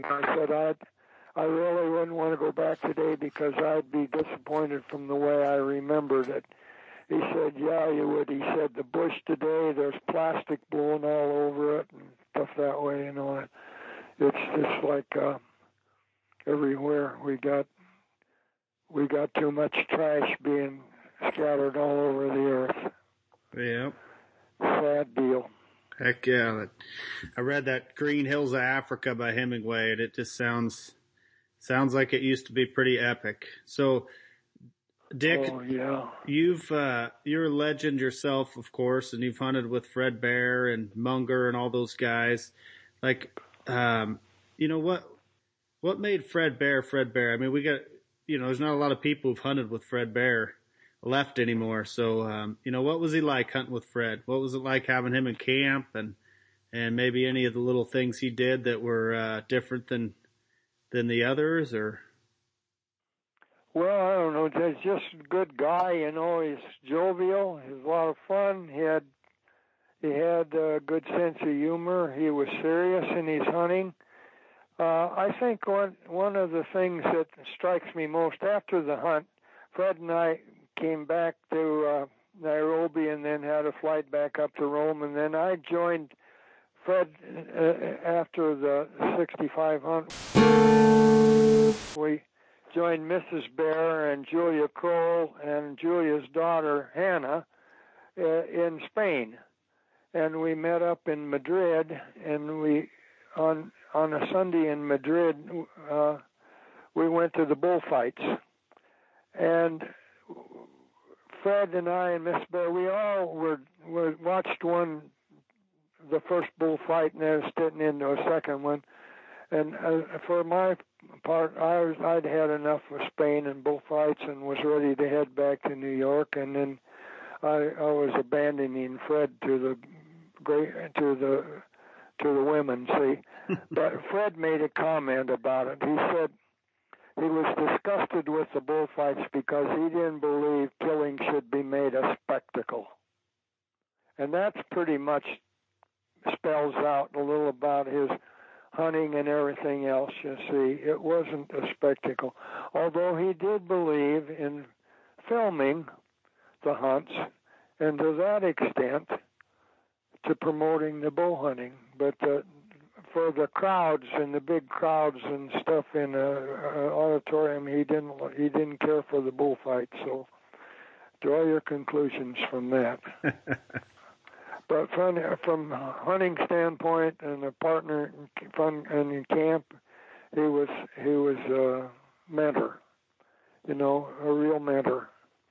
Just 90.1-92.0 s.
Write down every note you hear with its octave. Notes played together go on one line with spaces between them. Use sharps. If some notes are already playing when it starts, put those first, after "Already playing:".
D3 A3 A#3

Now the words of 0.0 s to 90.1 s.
I said I I really wouldn't want to go back today because I'd be disappointed from the way I remembered it. He said, "Yeah, you would." He said, "The bush today, there's plastic blowing all over it and stuff that way. You know, it's just like uh, everywhere we got we got too much trash being scattered all over the earth. Yep. Sad deal. Heck yeah. I read that Green Hills of Africa by Hemingway and it just sounds, sounds like it used to be pretty epic. So, Dick, oh, yeah. you've, uh, you're a legend yourself, of course, and you've hunted with Fred Bear and Munger and all those guys. Like, um, you know, what, what made Fred Bear Fred Bear? I mean, we got, you know, there's not a lot of people who've hunted with Fred Bear left anymore. So, um, you know, what was he like hunting with Fred? What was it like having him in camp and, and maybe any of the little things he did that were, uh, different than, than the others or? Well, I don't know. He's just a good guy, you know. He's jovial. He's a lot of fun. He had, he had a good sense of humor. He was serious in his hunting. Uh, I think one one of the things that strikes me most after the hunt, Fred and I came back to uh, Nairobi and then had a flight back up to Rome, and then I joined Fred uh, after the 65 hunt.